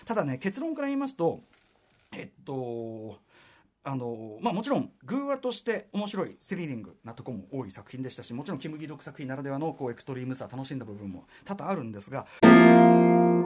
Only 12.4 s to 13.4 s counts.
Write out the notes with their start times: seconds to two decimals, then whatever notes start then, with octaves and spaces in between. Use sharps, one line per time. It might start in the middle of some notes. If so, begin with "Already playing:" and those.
12.42 F3 A#3 C4 E4 G4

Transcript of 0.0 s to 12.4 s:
ただね結論から言いますとえっとあのまあ、もちろん偶話として面白いスリリングなところも多い作品でしたしもちろんキム・ギドク作品ならではのこうエクストリームさ楽しんだ部分も多々あるんですが、